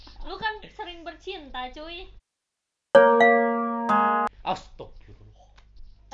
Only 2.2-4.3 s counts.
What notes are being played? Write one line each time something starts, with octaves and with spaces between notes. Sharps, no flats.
A#3 C#5
F5
G#3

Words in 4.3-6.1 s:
Astagfirullah.